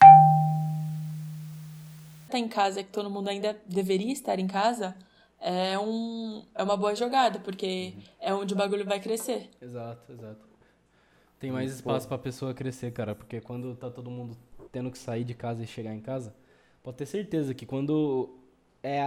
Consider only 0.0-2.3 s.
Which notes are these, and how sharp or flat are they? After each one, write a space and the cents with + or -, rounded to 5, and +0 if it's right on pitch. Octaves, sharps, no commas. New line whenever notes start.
D#3 -5 G5 +0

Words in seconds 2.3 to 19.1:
tá em casa, que todo mundo ainda deveria estar em casa, é, um, é uma boa jogada, porque é onde o bagulho vai crescer. Exato, exato. Tem mais espaço pra pessoa crescer, cara, porque quando tá todo mundo tendo que sair de casa e chegar em casa, pode ter certeza que quando é